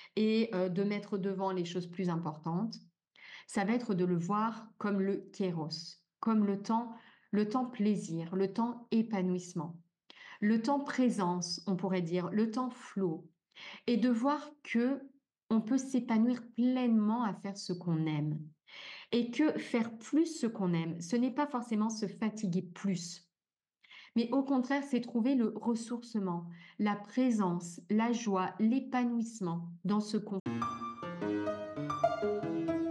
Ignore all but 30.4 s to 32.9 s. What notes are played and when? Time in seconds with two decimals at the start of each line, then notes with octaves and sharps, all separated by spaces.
30.46 A#2
30.62 D6
31.03 F3
31.22 G#2
31.46 D#5
31.76 D3
31.90 D6
32.04 F5
32.22 G#3
32.43 E3
32.68 E4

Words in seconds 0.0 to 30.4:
et euh, de mettre devant les choses plus importantes, ça va être de le voir comme le kéros, comme le temps, le temps plaisir, le temps épanouissement le temps présence, on pourrait dire, le temps flow, et de voir que on peut s'épanouir pleinement à faire ce qu'on aime. Et que faire plus ce qu'on aime, ce n'est pas forcément se fatiguer plus, mais au contraire, c'est trouver le ressourcement, la présence, la joie, l'épanouissement dans ce qu'on